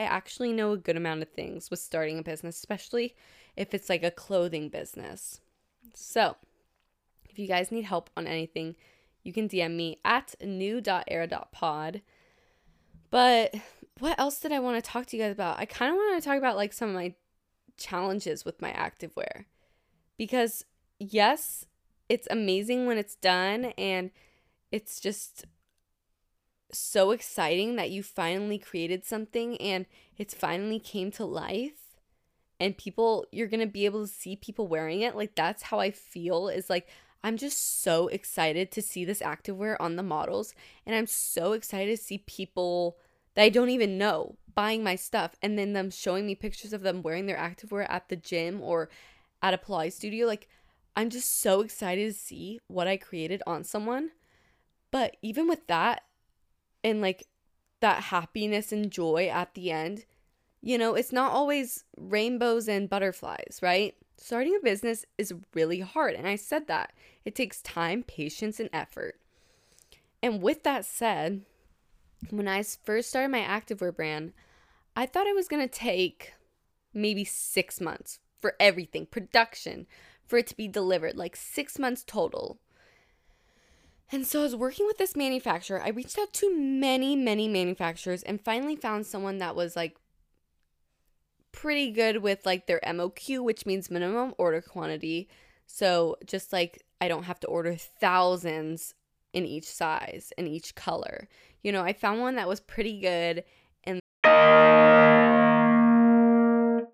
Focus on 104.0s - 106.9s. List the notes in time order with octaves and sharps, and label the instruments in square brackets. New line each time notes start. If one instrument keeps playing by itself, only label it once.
[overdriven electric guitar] A#3 D#5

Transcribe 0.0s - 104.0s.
actually know a good amount of things with starting a business, especially if it's like a clothing business. So, if you guys need help on anything, you can DM me at new.era.pod. But what else did I want to talk to you guys about? I kind of want to talk about like some of my challenges with my activewear. Because yes, it's amazing when it's done and it's just so exciting that you finally created something and it's finally came to life and people you're going to be able to see people wearing it like that's how I feel is like I'm just so excited to see this activewear on the models and I'm so excited to see people that I don't even know buying my stuff and then them showing me pictures of them wearing their activewear at the gym or at a Pilates studio. Like, I'm just so excited to see what I created on someone. But even with that and like that happiness and joy at the end, you know, it's not always rainbows and butterflies, right? Starting a business is really hard. And I said that. It takes time, patience, and effort. And with that said, when I first started my activewear brand, I thought it was going to take maybe six months for everything, production, for it to be delivered, like six months total. And so I was working with this manufacturer. I reached out to many, many manufacturers and finally found someone that was like pretty good with like their MOQ, which means minimum order quantity. So just like I don't have to order thousands in each size and each color. You know, I found one that was pretty good and